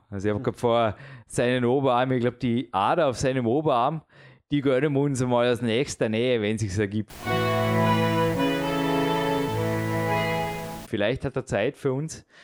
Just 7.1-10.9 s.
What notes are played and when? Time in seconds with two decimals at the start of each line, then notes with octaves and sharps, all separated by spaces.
7.24 A2 E3 F#4
7.81 B4
8.38 C#3 E3 B4
8.66 A4
9.51 A2 E3
10.08 G#4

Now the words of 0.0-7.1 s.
Also ich habe gerade vor seinen Oberarm, ich glaube die Ader auf seinem Oberarm, die gönnen uns mal aus nächster Nähe, wenn es sich ergibt.